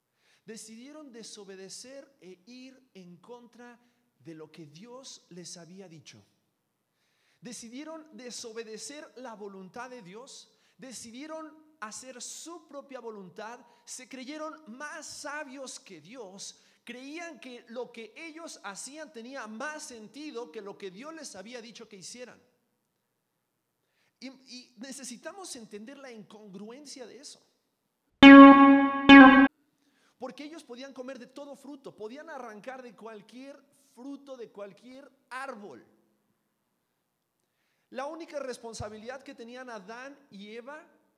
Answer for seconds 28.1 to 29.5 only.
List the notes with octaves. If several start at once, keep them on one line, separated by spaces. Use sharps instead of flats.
C#4
C#4
C4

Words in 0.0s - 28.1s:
decidieron desobedecer e ir en contra de lo que Dios les había dicho. Decidieron desobedecer la voluntad de Dios, decidieron hacer su propia voluntad, se creyeron más sabios que Dios, creían que lo que ellos hacían tenía más sentido que lo que Dios les había dicho que hicieran. Y, necesitamos entender la incongruencia de eso.